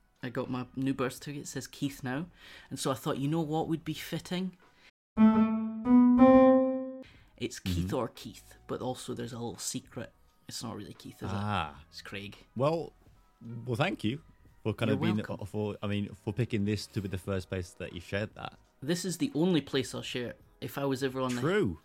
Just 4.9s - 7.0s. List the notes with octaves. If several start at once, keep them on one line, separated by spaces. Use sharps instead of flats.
A3
B3
C4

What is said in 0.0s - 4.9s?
I got my new birth certificate. It says Keith now, and so I thought, you know what would be fitting?